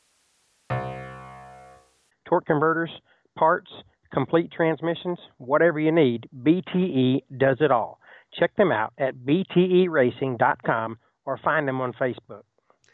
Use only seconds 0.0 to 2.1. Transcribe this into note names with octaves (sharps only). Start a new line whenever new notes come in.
C2